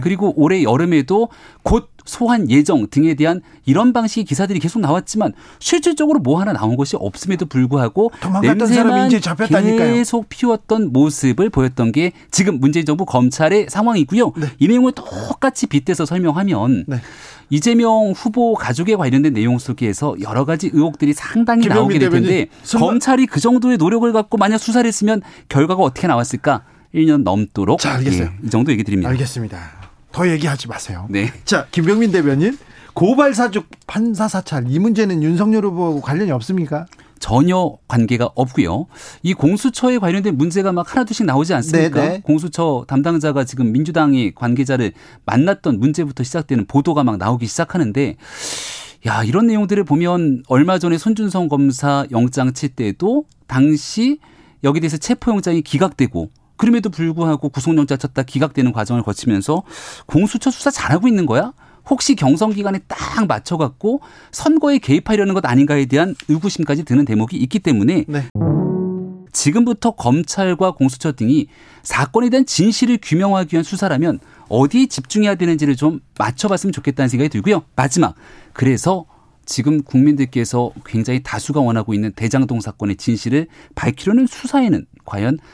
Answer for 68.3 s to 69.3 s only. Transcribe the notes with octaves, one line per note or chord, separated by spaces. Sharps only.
G#2
E3
D3
A3
F#3